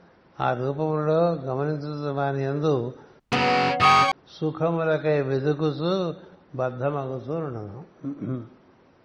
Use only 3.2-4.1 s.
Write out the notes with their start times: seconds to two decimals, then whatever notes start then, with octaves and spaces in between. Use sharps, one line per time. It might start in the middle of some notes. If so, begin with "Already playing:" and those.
3.33 C#3 F#3 B3
3.80 F#2 C#3 G5 C#6 D#6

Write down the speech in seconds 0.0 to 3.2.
ఆ రూపములలో గమనించు వాని ఎందు